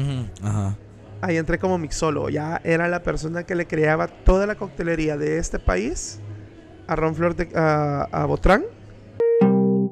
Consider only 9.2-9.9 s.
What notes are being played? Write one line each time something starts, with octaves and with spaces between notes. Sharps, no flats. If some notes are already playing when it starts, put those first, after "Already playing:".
Already playing: A#4
C3 G3